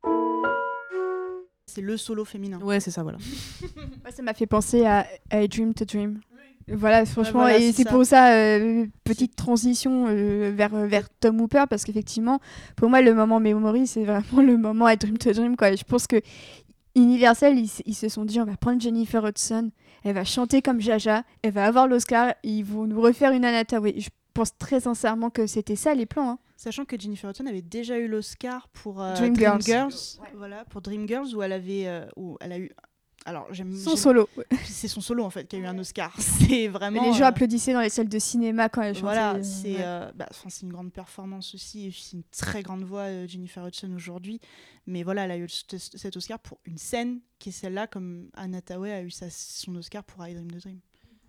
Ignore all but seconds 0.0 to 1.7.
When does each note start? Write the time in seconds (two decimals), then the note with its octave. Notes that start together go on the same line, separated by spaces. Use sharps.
0.04 A#3 E4 A4 B5
0.43 A#4 C#5 F6
0.91 F#4